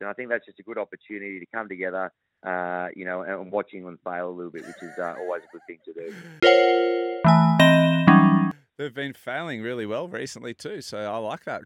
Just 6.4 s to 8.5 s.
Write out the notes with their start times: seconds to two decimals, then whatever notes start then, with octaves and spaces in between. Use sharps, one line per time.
6.42 F4 A#4 C5 C#5 F#5
7.24 E3 A3 G#5
7.59 E3 C4 D#5 A#6 E7 G7
8.07 E3 F#3 G3 C#4 D#4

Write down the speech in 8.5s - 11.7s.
They've been failing really well recently too, so I like that.